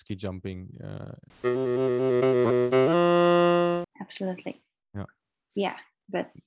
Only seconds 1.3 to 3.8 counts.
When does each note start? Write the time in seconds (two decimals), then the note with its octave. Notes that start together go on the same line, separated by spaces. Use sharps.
1.44 B2
1.55 C3
1.65 B2
1.77 C3
1.88 B2
1.99 C3
2.10 B2
2.22 C3
2.33 B2
2.46 A#2
2.51 B2
2.72 C3
2.88 E3
2.93 F3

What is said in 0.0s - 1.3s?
ski jumping uh,